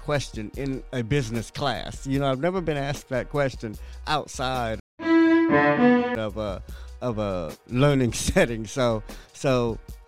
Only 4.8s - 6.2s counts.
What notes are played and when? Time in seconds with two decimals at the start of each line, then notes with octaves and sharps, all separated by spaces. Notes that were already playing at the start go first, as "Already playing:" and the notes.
5.02 E4
5.49 D3
5.78 B3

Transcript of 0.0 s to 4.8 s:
question in a business class. You know, I've never been asked that question outside